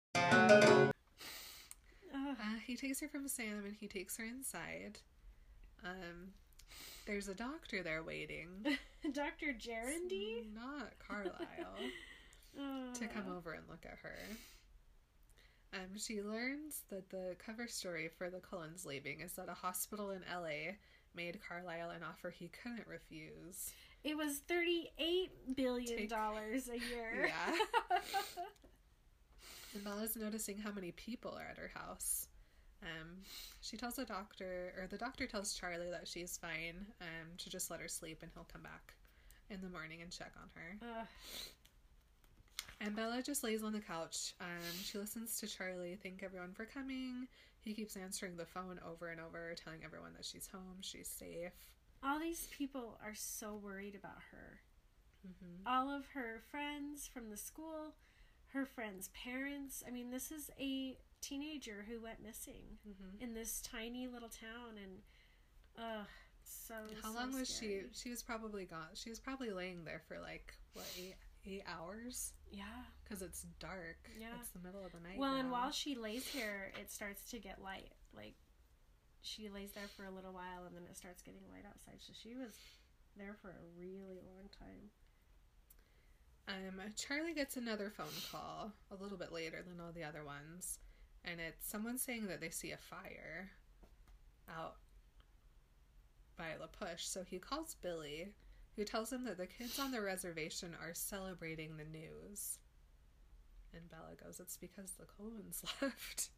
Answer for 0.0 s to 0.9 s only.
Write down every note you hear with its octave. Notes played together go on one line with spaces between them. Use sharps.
C#3 F3
F#3 A3
C#3 G#3
F3
C#3 F#3